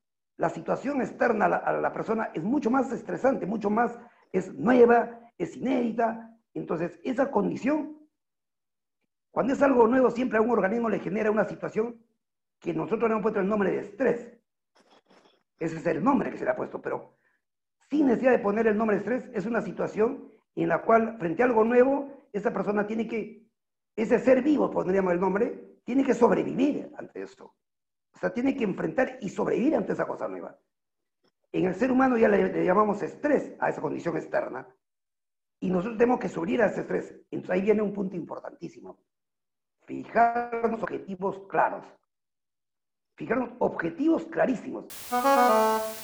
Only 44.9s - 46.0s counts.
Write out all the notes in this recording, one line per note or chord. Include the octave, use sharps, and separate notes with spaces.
B3
C#4
B3
A3